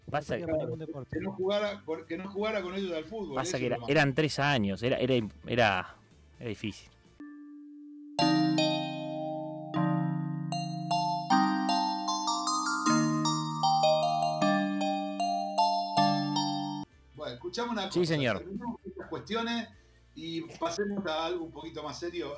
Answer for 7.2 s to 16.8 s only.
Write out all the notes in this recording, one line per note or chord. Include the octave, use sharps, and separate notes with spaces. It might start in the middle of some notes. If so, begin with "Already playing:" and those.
Already playing: D4
D3 F3 C4 D#4 F5 A5
D#5 G5
D3 F3 C4 D#4
F5
F5 A5
G3 C4 D#4 G5 A#5
F5 A5
A5 C6
A#5 D6
C6 D#6
D6 F6
D#3 A#3 D#4 C6 D#6
A#5 D6
G5 A#5
D#5 G5
F5
F5
G3 D4 D#5 G5
D#5 G5
F5
F5 A5
D3 G3 D4 F5 A5
G5 A#5